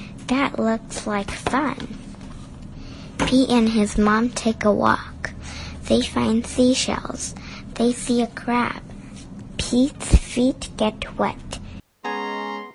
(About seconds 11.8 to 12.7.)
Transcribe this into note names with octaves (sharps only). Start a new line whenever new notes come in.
G#3 B3 C#4 G#4 G#5 A#5 C6